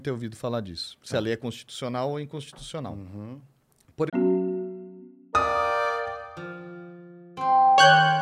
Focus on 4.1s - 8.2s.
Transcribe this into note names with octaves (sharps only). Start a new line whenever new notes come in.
F#3 B3 C#4 F#4
A#4 D5 F5 G5 D#6
F3
C4 C5
D#3 C#5 D5 F#6 G6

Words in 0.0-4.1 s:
ter ouvido falar disso. Se a lei é constitucional ou inconstitucional. Por